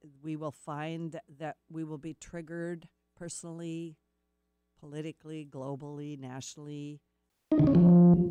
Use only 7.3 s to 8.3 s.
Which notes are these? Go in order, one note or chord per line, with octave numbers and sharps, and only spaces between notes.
D#4
D3
C#4
F3